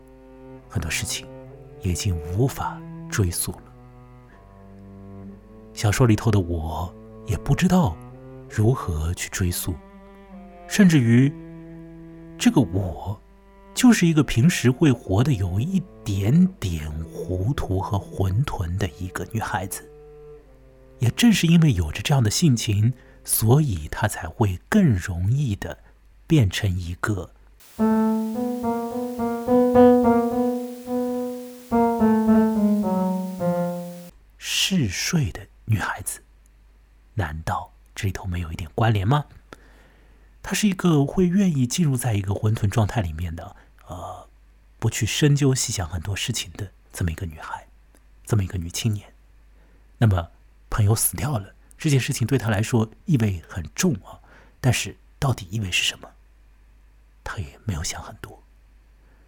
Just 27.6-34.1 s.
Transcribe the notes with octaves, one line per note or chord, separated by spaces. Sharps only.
A3
B3
A#3
B3
A#3
B3
B3
A#3
B3
B3
A#3
A3
A3
G#3
F#3
F3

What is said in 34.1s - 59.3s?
嗜睡的女孩子。难道这里头没有一点关联吗？她是一个会愿意进入在一个混沌状态里面的，呃，不去深究细想很多事情的这么一个女孩，这么一个女青年。那么朋友死掉了，这件事情对她来说意味很重啊。但是到底意味是什么？她也没有想很多。